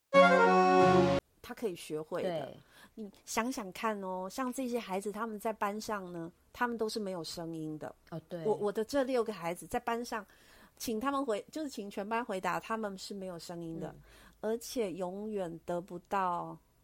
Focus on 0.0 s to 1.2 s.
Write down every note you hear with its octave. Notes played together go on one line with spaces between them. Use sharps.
F#3 C#4 F#4 C#5
F5
C5
A#4
F#4
F2 C#3 F#3 C#4 F4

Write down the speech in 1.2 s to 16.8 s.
他可以学会的，你想想看哦，像这些孩子，他们在班上呢，他们都是没有声音的哦。对，我我的这六个孩子在班上，请他们回，就是请全班回答，他们是没有声音的，嗯、而且永远得不到